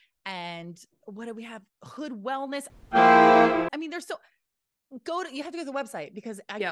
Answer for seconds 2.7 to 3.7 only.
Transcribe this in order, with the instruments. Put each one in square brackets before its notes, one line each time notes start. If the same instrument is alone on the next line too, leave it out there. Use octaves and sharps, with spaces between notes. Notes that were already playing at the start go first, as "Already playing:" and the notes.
[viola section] F3 E4 G#4 [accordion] A#3 [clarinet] G5